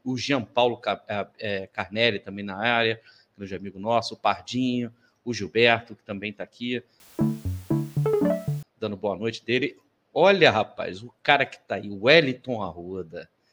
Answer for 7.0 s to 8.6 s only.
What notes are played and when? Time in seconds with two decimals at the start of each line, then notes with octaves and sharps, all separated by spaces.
7.19 D3 A3 E4
7.45 F#2
7.70 D3 A3 E4
7.97 D3
8.06 A4
8.13 G#4
8.21 F#3 A3 D4 D5
8.30 E5
8.48 D3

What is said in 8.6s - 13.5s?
dando boa noite dele. Olha, rapaz, o cara que está aí, o Wellington Arruda,